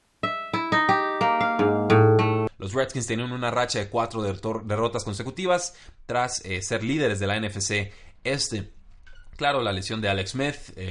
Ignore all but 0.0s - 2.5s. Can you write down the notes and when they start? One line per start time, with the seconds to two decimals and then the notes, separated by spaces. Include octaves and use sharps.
0.23 E5
0.53 E4
0.72 D#4
0.89 G4
1.21 A#3
1.41 F5
1.59 G#2
1.90 A2
2.19 A3